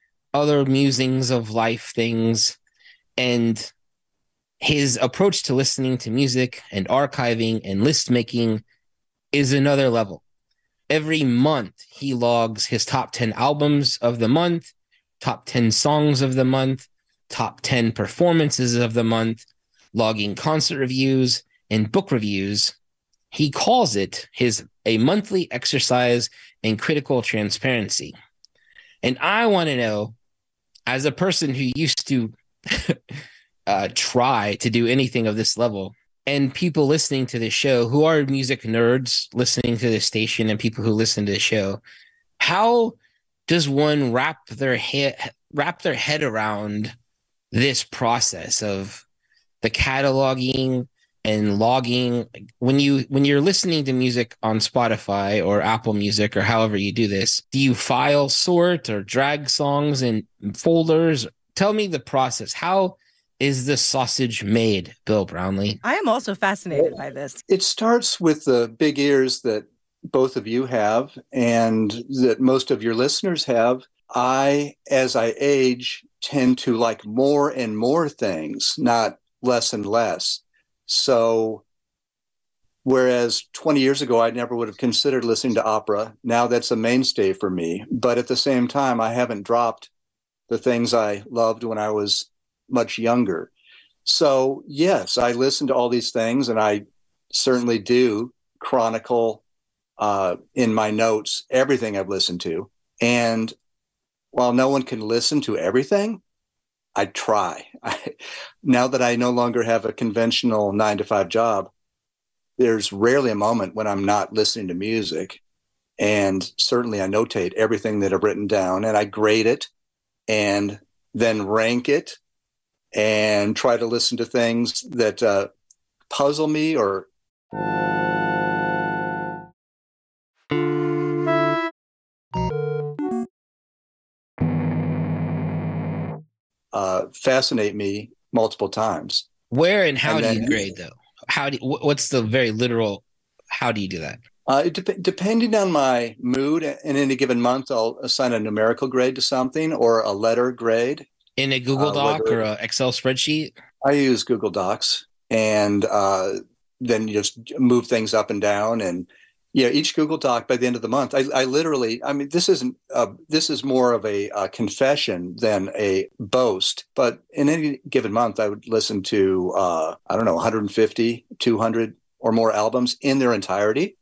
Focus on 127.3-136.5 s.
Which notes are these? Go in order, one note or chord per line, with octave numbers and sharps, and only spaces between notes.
G#1 F3 F5 F#5 A5
D3 F4
E4 E5
C2 B2 F3 A#5
D3 A#4
D4 F#4
A#3
G2 D#3 E3 B3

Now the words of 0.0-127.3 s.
other musings of life things, and his approach to listening to music and archiving and list making is another level. Every month, he logs his top 10 albums of the month, top 10 songs of the month, top 10 performances of the month, logging concert reviews and book reviews. He calls it his a monthly exercise in critical transparency. And I want to know, as a person who used to uh, try to do anything of this level, and people listening to this show who are music nerds listening to this station and people who listen to the show, how does one wrap their head wrap their head around this process of the cataloging and logging when you when you're listening to music on Spotify or Apple Music or however you do this do you file sort or drag songs in folders tell me the process how is the sausage made Bill Brownlee I am also fascinated by this. It starts with the big ears that both of you have and that most of your listeners have. I, as I age, tend to like more and more things, not less and less. So, whereas 20 years ago, I never would have considered listening to opera, now that's a mainstay for me. But at the same time, I haven't dropped the things I loved when I was much younger. So, yes, I listen to all these things and I certainly do chronicle uh, in my notes everything I've listened to. And while no one can listen to everything, I try. I, now that I no longer have a conventional nine to five job, there's rarely a moment when I'm not listening to music. And certainly I notate everything that I've written down and I grade it and then rank it and try to listen to things that uh, puzzle me or